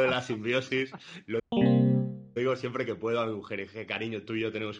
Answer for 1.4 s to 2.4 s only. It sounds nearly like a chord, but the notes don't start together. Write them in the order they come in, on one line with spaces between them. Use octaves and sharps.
A#3 G3 C3 C4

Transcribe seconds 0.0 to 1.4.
de la simbiosis lo